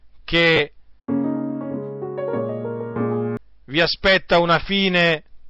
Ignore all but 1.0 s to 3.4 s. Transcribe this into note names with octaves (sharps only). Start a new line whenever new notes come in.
C#3 A#3 C#4
D#4
C#4
C#4
C#3 G#3
F#4
C#5
A#4
A#2 G#3 C#5
D#5
A#4
A#4
A#2 G#3 G#4
G#4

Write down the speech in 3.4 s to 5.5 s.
vi aspetta una fine